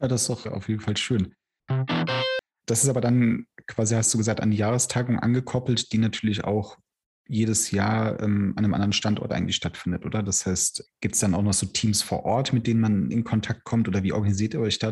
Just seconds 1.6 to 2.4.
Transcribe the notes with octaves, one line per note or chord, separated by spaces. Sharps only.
C3
E3 B3 D4
B2 C5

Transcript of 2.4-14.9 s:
Das ist aber dann quasi, hast du gesagt, an die Jahrestagung angekoppelt, die natürlich auch jedes Jahr ähm, an einem anderen Standort eigentlich stattfindet, oder? Das heißt, gibt es dann auch noch so Teams vor Ort, mit denen man in Kontakt kommt oder wie organisiert ihr euch da?